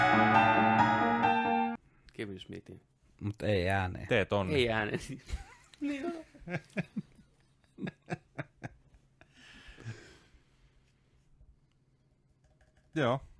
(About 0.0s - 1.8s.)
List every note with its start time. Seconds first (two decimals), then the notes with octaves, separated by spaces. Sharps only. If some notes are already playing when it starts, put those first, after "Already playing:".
Already playing: B1 F#5 G#5
0.13 A2
0.34 B1 G5 A5
0.57 A2
0.79 B1 G#5 A#5
1.01 A#3
1.23 A#3 G5 A5
1.45 A#3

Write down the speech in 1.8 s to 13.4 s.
Kevin Smithin. Mutta ei ääneen. Teet onni. Ei äänen. niin on. Joo.